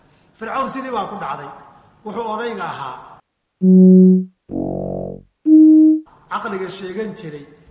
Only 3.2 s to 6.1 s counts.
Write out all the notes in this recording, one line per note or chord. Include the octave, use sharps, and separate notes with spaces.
F#3
F#1
D#4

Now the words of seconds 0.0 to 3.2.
fircawn sidii baa ku dhacday. Wuxuu odayga ahaa